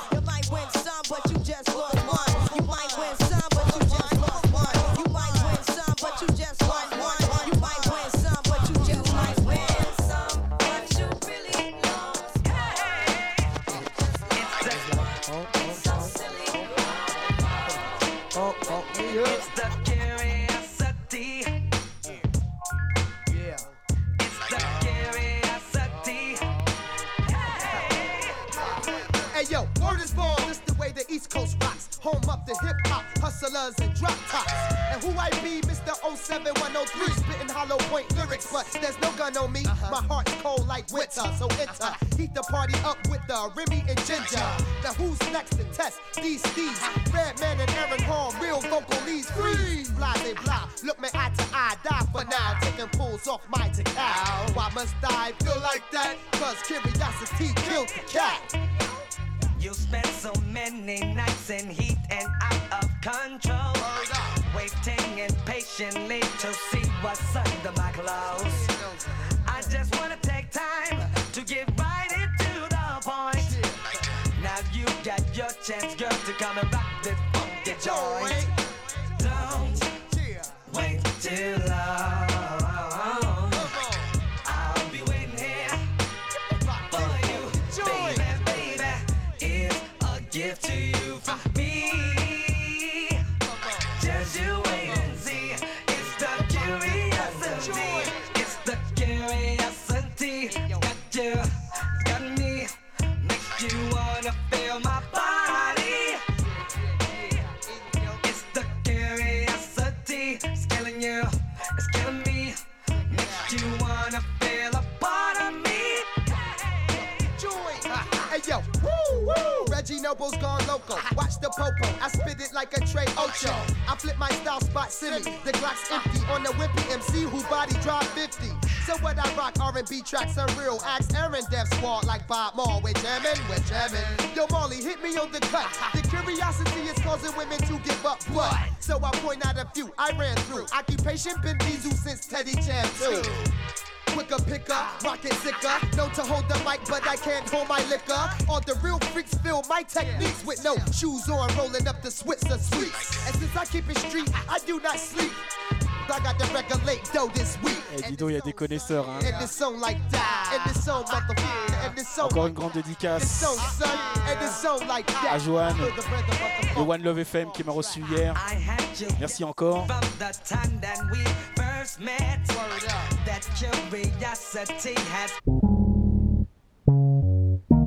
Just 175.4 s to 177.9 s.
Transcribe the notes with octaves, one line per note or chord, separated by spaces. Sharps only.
G1 C3
D1 G3 G#3
C#3
F#2
C2 D#3 A#3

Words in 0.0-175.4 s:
You might win some, but just lost one. Home up to hip hop, hustlers and drop tops. And who I be, Mr. 07103, spitting hollow point lyrics, but there's no gun on me. Uh-huh. My heart's cold like winter, so enter. Uh-huh. Heat the party up with the Remy and Ginger. Now who's next to test these steeds? Redman and Aaron Hall, real vocalese, freeze. Blah, they blah, look me eye to eye, die for now. Uh-huh. Taking pulls off my cow. Why must I feel like that? Cause curiosity killed the cat. You spent so many nights in heat and out of control. Waiting impatiently to see what's under my clothes. I just wanna take time to get right into the point. Now you got your chance, girl, to come and rock this funky joint. Don't wait too long. To you from me. Reggie gone loco. Watch the popo. I spit it like a tray Ocho. I flip my style spot silly. The Glock's empty on the wimpy MC who body drop 50. So what I rock R&B tracks unreal. Ask Aaron Death Squad like Bob Moore. We're jamming, we're jamming. Yo Molly, hit me on the cut. The curiosity is causing women to give up blood. So I point out a few I ran through. Occupation been Diesel since Teddy Jam too. Quicker picker, rocket sicker. Known to hold the mic, but I can't hold my liquor. All the real freaks feel my techniques with no shoes on, rolling up the Switzer sweets. And since I keep it street, I do not sleep. I got to regulate dough this week. Eh, dis donc, il y a des connaisseurs. Hein. And this song like that. And this song motherfucker. And this song. Encore une grande dédicace à Joanne Feel the rhythm of the de One Love FM qui m'a reçu hier. Merci encore. From the time that we first met. That curiosity has